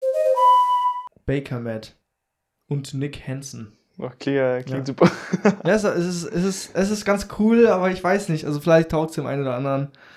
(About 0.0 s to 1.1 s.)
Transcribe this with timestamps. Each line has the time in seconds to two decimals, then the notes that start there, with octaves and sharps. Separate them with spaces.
0.02 C5
0.13 D#5
0.25 C5
0.36 B5